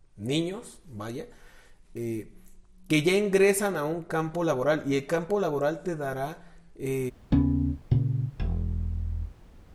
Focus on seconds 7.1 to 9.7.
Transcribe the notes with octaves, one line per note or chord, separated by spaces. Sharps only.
D#2 C#3 B3 C#4
A#2 C#3
E1